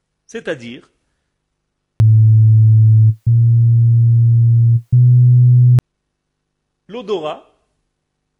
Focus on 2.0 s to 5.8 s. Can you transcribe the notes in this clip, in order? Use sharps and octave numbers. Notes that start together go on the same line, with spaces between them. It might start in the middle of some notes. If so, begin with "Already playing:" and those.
Already playing: A2
A#2
B2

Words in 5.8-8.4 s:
l'odorat